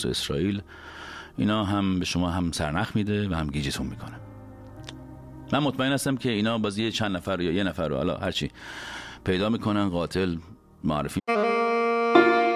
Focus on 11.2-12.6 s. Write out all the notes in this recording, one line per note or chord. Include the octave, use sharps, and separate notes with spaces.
A#3
G#3
A#3
F4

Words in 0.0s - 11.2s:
و اسرائیل. اینا هم به شما هم سرنخ میده و هم گیجتون می‌کنه. من مطمئن هستم که اینا بازی چند نفر یا یه نفر رو حالا هرچی پیدا می‌کنن قاتل معرفی